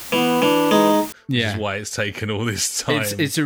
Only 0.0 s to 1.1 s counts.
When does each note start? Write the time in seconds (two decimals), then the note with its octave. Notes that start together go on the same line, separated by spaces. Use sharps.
0.12 E3 B3
0.42 E3 D4
0.71 G#3 D#4